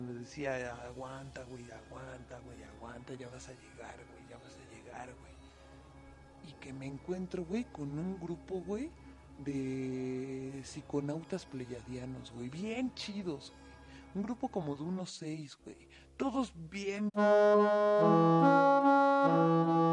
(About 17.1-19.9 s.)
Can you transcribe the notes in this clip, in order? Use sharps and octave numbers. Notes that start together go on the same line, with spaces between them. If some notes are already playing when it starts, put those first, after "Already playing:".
G#3
G#3
E3
C#4
C#4
E3
E3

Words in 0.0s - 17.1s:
decía, aguanta, güey, aguanta, güey, aguanta, ya vas a llegar, güey, ya vas a llegar, güey. Y que me encuentro, güey, con un grupo, güey, de psiconautas pleyadianos, güey, bien chidos, güey. Un grupo como de unos seis, güey. Todos bien,